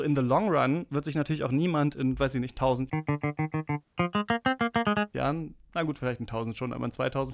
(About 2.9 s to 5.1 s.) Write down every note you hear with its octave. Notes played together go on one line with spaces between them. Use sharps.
D#3
D3
D3
D#3
D#3
D3
F3
G#3
A#3
C4
A#3
A#3
G#3
G#3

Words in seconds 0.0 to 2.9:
in the long run wird sich natürlich auch niemand in, weiß ich nicht, tausend